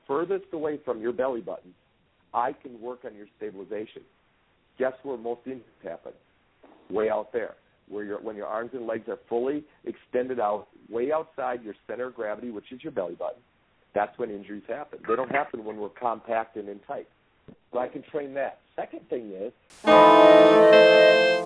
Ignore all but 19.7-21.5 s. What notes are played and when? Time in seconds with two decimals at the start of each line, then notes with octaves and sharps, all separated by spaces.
19.87 E3 F3 A3 D#4 D#5
20.73 C5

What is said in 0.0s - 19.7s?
furthest away from your belly button, I can work on your stabilization. Guess where most injuries happen? Way out there, where your, when your arms and legs are fully extended out, way outside your center of gravity, which is your belly button. That's when injuries happen. They don't happen when we're compact and in tight. So I can train that. Second thing is